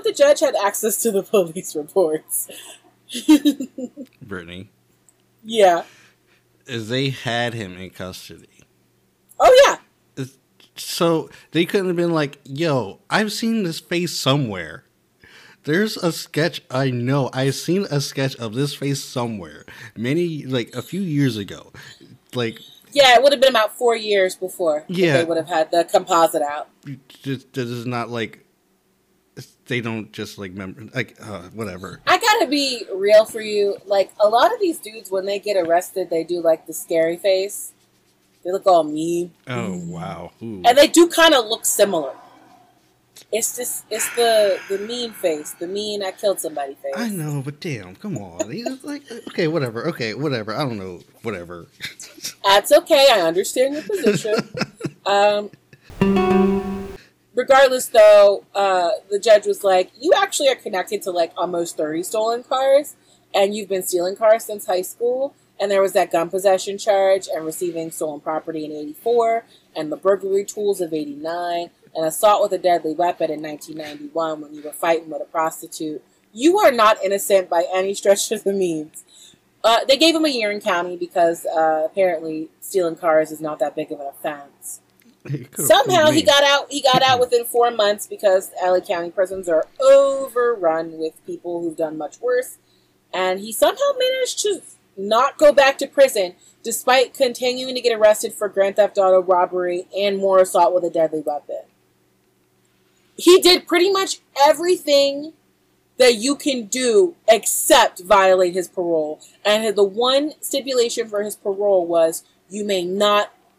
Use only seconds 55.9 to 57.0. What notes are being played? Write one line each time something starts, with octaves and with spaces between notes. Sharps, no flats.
G3
F#4
G3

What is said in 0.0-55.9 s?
the judge had access to the police reports. Brittany. Yeah. As they had him in custody. Oh, yeah so they couldn't have been like, yo, I've seen this face somewhere. There's a sketch I know. I've seen a sketch of this face somewhere. Many like a few years ago. Like Yeah, it would have been about four years before yeah, they would have had the composite out. This, this is not like they don't just like member like uh, whatever. I gotta be real for you. Like a lot of these dudes, when they get arrested, they do like the scary face. They look all mean. Oh wow! Ooh. And they do kind of look similar. It's just it's the the mean face, the mean I killed somebody face. I know, but damn, come on. He's like okay, whatever. Okay, whatever. I don't know, whatever. That's okay. I understand your position. um,